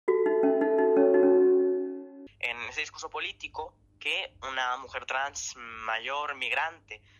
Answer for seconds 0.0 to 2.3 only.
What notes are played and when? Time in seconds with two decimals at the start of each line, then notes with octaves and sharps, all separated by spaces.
0.08 F#4 A4
0.26 D#4 E5
0.43 C#4 E5
0.61 D#4 A4
0.78 D#4 F#4
0.97 C#4 C#5
1.14 D#4 F#4
1.23 C#4